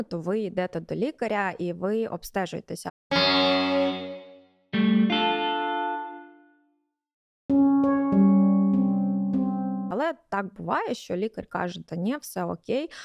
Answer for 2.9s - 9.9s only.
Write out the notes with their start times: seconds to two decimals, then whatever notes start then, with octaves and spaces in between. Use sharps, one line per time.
3.11 F#2 C#4
4.73 G3 A3
5.10 D4 F4 A4
7.50 C#4
7.84 C#5
8.12 G3
8.74 C4
9.33 C4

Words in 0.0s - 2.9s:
то ви йдете до лікаря і ви обстежуєтеся.